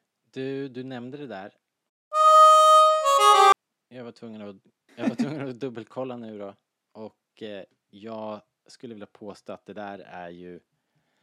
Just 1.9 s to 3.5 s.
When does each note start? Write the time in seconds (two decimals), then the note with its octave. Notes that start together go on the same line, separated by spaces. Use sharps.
2.14 D#5
3.03 C#5
3.18 G#4
3.34 G4